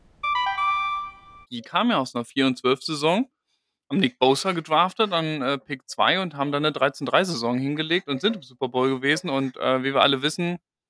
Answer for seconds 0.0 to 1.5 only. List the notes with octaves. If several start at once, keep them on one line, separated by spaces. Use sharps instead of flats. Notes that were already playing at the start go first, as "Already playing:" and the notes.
D6
B5
G5
D6